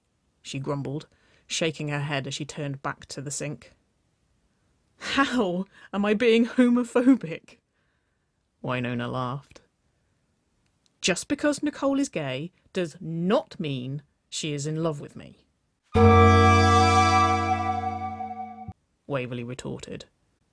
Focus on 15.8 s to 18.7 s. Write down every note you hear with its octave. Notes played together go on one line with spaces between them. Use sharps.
F#2 A3 E4 A#4 F#5 D6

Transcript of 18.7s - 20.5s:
Waverley retorted.